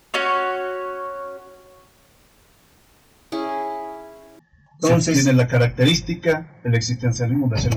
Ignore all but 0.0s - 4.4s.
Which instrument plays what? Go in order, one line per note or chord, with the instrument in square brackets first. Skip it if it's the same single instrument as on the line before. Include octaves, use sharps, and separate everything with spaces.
[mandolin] C#4 F#4 C#5
[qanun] C#4 E4 G#4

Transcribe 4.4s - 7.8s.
Entonces, tiene la característica del existencialismo de ser